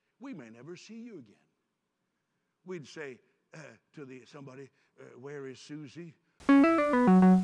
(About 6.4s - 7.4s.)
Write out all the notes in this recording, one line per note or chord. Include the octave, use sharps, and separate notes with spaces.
C#4
E4
D4
B3
F#3
F#3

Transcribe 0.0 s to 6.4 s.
We may never see you again. We'd say uh, to the, somebody, uh, Where is Susie?